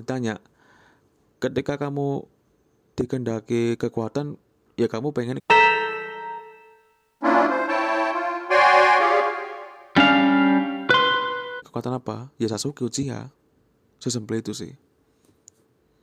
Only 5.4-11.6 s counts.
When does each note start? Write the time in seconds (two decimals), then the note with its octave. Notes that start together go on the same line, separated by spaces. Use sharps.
5.50 A4 A#5 G6 B6 E7
7.23 F#3 A#3 C#4 D4 E4 F4
7.50 C5
7.68 E4 C#5 G5 A5
8.13 F4
8.50 F#4 C#5 D5 G5 G#5 C6
9.00 F4 G4 G#4 C#5 D5 F5
9.96 G3 C#4 D4 F5
10.90 B4 C6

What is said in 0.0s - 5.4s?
ditanya ketika kamu dikendaki kekuatan ya kamu pengen